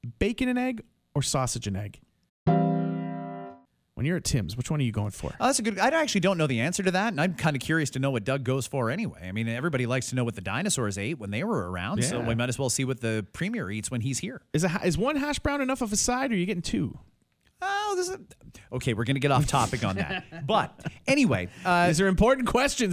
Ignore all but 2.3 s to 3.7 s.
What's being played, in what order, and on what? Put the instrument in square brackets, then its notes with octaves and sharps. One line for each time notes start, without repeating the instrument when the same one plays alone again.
[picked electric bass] E3 [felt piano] G3 C4 F5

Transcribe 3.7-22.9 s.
When you're at Tim's, which one are you going for? Oh, that's a good. I actually don't know the answer to that, and I'm kind of curious to know what Doug goes for anyway. I mean, everybody likes to know what the dinosaurs ate when they were around, so we might as well see what the premier eats when he's here. Is a, is one hash brown enough of a side, or are you getting two? Oh, this is okay. We're going to get off topic on that, but anyway, uh, These are important questions.